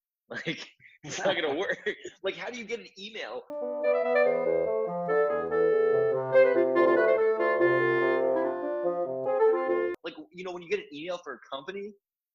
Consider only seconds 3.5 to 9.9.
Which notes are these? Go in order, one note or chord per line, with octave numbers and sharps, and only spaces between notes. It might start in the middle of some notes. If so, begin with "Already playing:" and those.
Already playing: D4
B3
B3 D5
E5
B3 E5
D5
E2 C5
E2
A3
F3
D3 A4
E2 G#4
E2 A4
E2
C3
C3
C3 C5
B4
C3 F4
D2 F4
F4
A3 B4
C5
A3 A4
D2 F4
C3 F4
C2
C3
F3
E4
D4 F4
D4
F3
C3
C4 G#4
A4
C4
F4
D2 F4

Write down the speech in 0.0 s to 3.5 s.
like it's not gonna work like how do you get an email